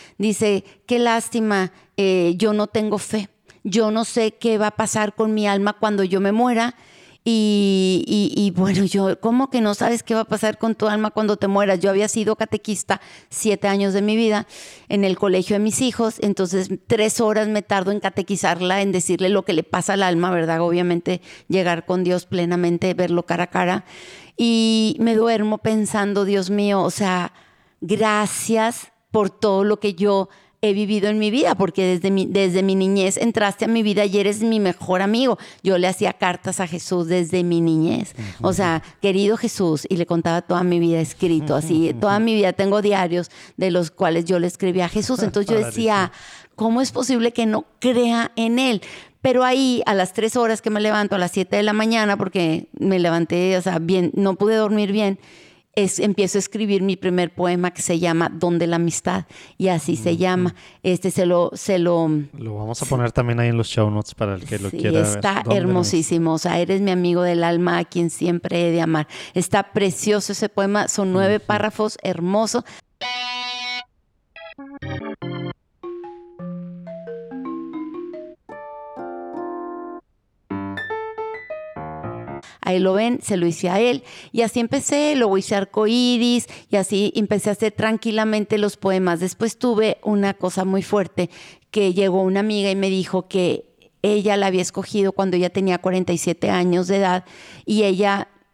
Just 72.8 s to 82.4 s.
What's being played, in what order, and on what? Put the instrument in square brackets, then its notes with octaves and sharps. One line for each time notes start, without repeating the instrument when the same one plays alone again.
[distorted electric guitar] F#5 B5
[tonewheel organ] E5 G#5
C#4
F#2 C3 D#4 C#5 G5 A#6
A3 D4 G4 C#5
C3 F3 D4 F4 C6
[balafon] F4
G#5
F3
E5
A#4
C4
E4
D#4
F4
D#5
[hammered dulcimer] A4 D5
C4 F4
D#4 F4
[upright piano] G2
A6
A4
A4
B6
D#5
D#2
A#1
C#2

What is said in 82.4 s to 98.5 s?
Ahí lo ven, se lo hice a él y así empecé, luego hice arcoíris y así empecé a hacer tranquilamente los poemas. Después tuve una cosa muy fuerte que llegó una amiga y me dijo que ella la había escogido cuando ella tenía 47 años de edad y ella